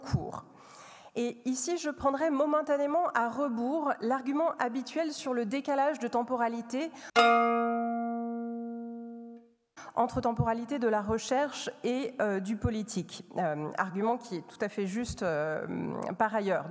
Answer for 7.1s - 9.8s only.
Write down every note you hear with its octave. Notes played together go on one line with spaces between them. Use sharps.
A#3 D#6